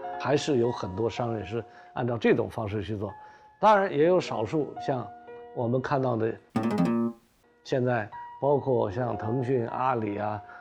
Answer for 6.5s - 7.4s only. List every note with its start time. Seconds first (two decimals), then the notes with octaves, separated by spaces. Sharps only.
6.56 A2
6.63 A#2
6.71 G#2
6.78 F2
6.85 A#2